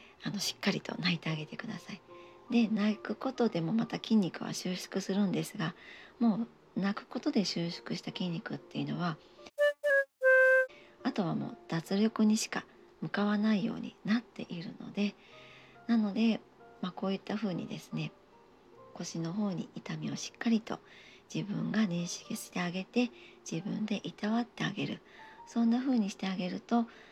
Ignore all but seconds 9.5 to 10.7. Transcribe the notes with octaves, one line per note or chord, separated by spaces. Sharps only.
D5
D5
C#5
C5